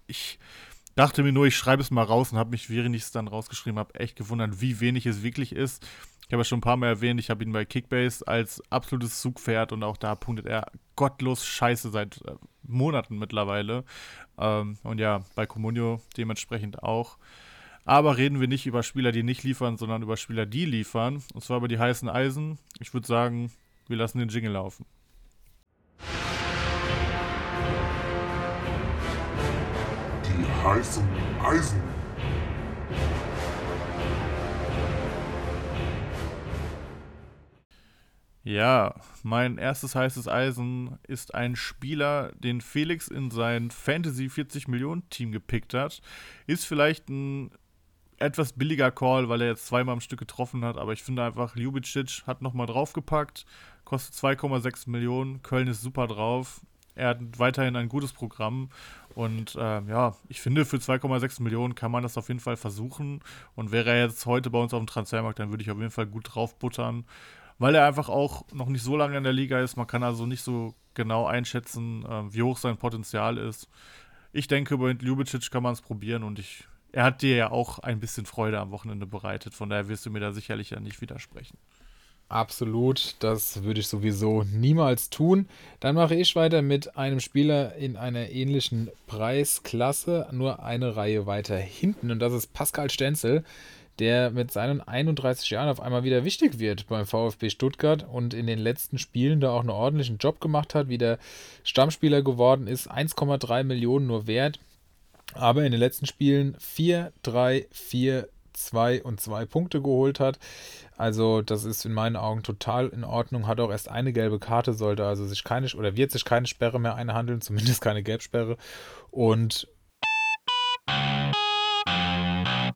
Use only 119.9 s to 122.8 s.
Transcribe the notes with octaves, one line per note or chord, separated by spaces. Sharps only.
A5
B4
C#2
G#4
F2
B1